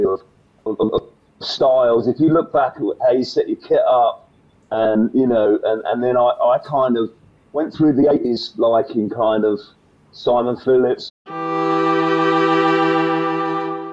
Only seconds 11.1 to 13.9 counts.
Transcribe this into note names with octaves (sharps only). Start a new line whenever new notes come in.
E3 G4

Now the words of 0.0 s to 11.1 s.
you, of, of, of styles. If you look back at how you set your kit up, and you know, and, and then I, I kind of went through the 80s liking kind of Simon Phillips